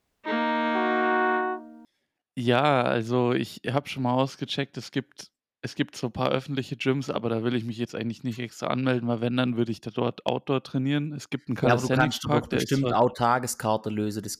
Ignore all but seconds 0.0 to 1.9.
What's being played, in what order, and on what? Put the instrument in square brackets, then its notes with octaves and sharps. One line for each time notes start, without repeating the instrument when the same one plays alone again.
[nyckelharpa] A#3 D#4
[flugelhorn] F#4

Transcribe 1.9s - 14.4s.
Ja, also ich habe schon mal ausgecheckt, es gibt es gibt so ein paar öffentliche Gyms, aber da will ich mich jetzt eigentlich nicht extra anmelden, weil wenn, dann würde ich da dort Outdoor trainieren. Es gibt einen Calisthenics ja, aber du kannst Park, der bestimmt auch Tageskarte lösen, das